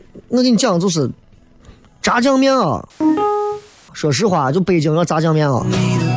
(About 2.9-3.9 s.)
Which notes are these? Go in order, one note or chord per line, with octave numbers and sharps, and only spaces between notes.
D#4
C#4
G#4